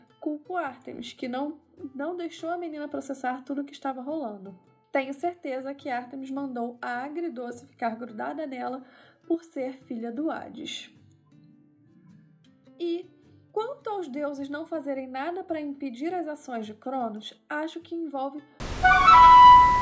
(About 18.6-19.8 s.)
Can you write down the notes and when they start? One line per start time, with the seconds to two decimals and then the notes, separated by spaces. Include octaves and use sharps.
18.84 F#5
18.91 D6
18.99 C#6
19.06 E6
19.13 B5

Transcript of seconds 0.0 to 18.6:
culpo Artemis, que não, não deixou a menina processar tudo o que estava rolando. Tenho certeza que Artemis mandou a agridoce ficar grudada nela por ser filha do Hades. E, quanto aos deuses não fazerem nada para impedir as ações de Cronos, acho que envolve